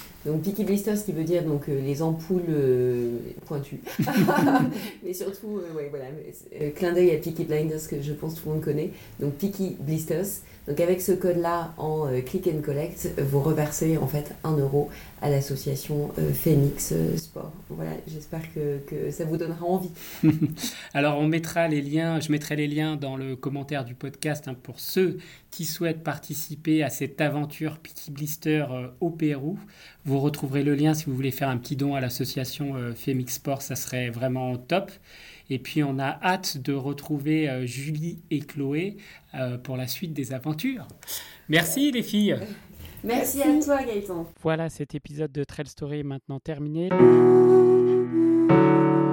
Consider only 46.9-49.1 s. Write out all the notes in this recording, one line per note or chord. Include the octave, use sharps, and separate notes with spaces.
F#3
B2 E3 F#4
E4
D3 F#3